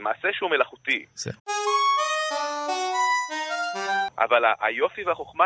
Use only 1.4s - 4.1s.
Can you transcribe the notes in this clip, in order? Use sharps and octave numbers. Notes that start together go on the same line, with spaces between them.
G#4
C#6
D#5
D4
F#4
B5
D#4
F5
G3
G5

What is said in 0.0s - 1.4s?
מעשה שהוא מלאכותי. זה.